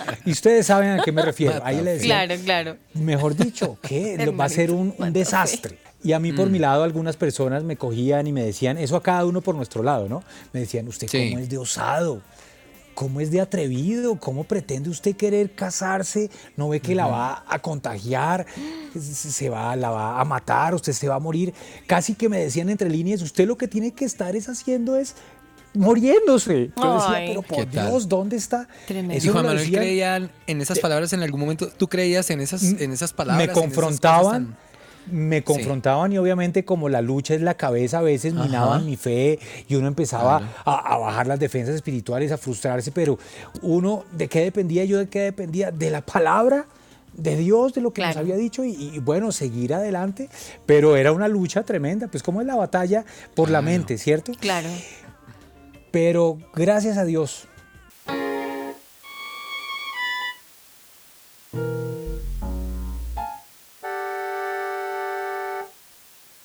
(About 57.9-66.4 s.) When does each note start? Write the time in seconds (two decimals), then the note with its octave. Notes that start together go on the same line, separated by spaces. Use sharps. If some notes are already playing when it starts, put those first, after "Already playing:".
58.08 C#4 F4 G#4 A#4
59.08 C#6 D6
59.96 B5 A6
61.53 B2 E3 A#4
62.06 F#1
62.20 F1
62.42 A#1 F#2
63.16 F5 G#5 A5
63.83 G4 A4 D5 F#5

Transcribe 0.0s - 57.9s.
y ustedes saben a qué me refiero. Ahí le decía, Claro, claro. mejor dicho, que va a ser un, un desastre. Y a mí por mi lado algunas personas me cogían y me decían, eso a cada uno por nuestro lado, ¿no? Me decían, usted Sí. cómo es de osado, cómo es de atrevido, cómo pretende usted querer casarse, no ve que la va a contagiar, se va, la va a matar, usted se va a morir. Casi que me decían entre líneas, usted lo que tiene que estar es haciendo es muriéndose. Yo decía, Ay. pero ¿Qué por tal? Dios, ¿dónde está? Tremendo. Y Juan Manuel decían- creía en esas palabras en algún momento. ¿Tú creías en esas, en esas palabras? me en esas cosas confrontaban, tan- me confrontaban y obviamente como la lucha es la cabeza, a veces Ajá. minaban mi fe y uno empezaba Claro. a, a bajar las defensas espirituales, a frustrarse, pero uno, ¿de qué dependía? Yo de qué dependía? De la palabra de Dios, de lo que nos había dicho y, y, bueno, seguir adelante, pero era una lucha tremenda, pues como es la batalla por la mente, ¿cierto? Claro. Pero gracias a Dios